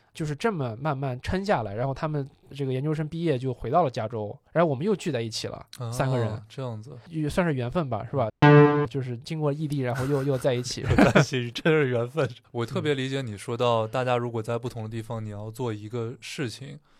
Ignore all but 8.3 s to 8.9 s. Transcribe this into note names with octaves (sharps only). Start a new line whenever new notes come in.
D3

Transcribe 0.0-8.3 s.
就是这么慢慢撑下来，然后他们这个研究生毕业就回到了加州，然后我们又聚在一起了，三个人这样子也算是缘分吧，是吧？